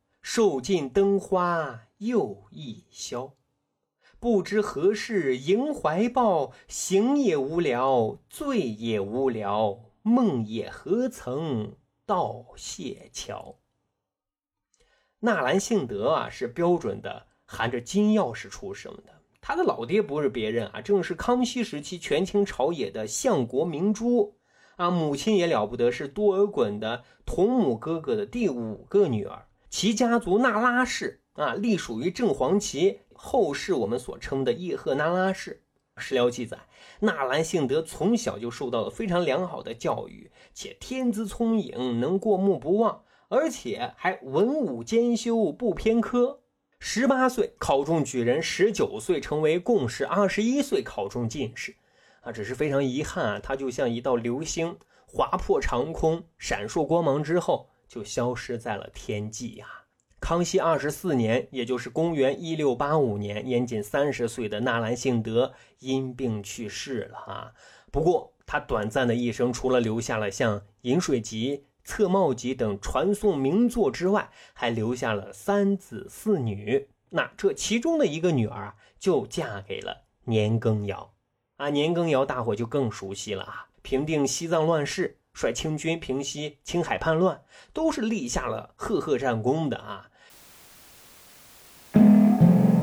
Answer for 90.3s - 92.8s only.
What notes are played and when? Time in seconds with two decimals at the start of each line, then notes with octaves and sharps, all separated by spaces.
91.96 G#3 A3 B3
92.40 C3 F3 G3 A3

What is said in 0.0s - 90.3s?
受尽灯花又一宵。不知何事萦怀抱，醒也无聊，醉也无聊，梦也何曾到谢桥？纳兰性德啊，是标准的含着金钥匙出生的。他的老爹不是别人啊，正是康熙时期权倾朝野的相国明珠啊。母亲也了不得，是多尔衮的同母哥哥的第五个女儿。其家族那拉氏啊，隶属于正黄旗，后世我们所称的叶赫那拉氏。史料记载，纳兰性德从小就受到了非常良好的教育，且天资聪颖，能过目不忘，而且还文武兼修，不偏科。十八岁考中举人，十九岁成为贡士，二十一岁考中进士，啊，只是非常遗憾啊，他就像一道流星划破长空，闪烁光芒之后就消失在了天际呀。康熙二十四年，也就是公元一六八五年，年仅三十岁的纳兰性德因病去世了啊。不过他短暂的一生，除了留下了像《饮水集》。《侧帽集》等传颂名作之外，还留下了三子四女。那这其中的一个女儿就嫁给了年羹尧啊。年羹尧大伙就更熟悉了啊，平定西藏乱世，率清军平息青海叛乱，都是立下了赫赫战功的啊。